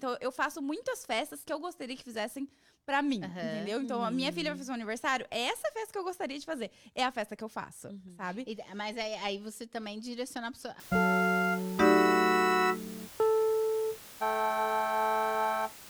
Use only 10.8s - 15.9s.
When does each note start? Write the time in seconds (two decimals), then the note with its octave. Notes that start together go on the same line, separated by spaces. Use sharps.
10.92 F#3 A4 F5
11.79 A3 D#4 F#4 G4 D5 B5 E6
13.20 A4
14.21 A3 A4 G5